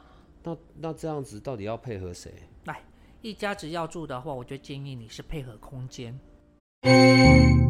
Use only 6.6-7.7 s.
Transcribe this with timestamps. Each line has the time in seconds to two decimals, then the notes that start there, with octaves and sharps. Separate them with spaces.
6.84 B2 C4 C#7
7.25 D#2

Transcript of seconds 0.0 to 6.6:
那那这样子到底要配合谁？来，一家子要住的话，我就建议你是配合空间，